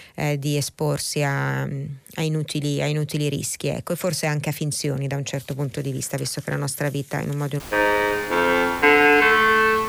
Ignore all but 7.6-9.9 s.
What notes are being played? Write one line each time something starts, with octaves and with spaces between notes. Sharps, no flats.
G#2
F2
D3
A3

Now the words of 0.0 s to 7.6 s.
eh, di esporsi a, a, inutili, a, inutili, rischi, ecco, e forse anche a finzioni da un certo punto di vista, visto che la nostra vita in un modo o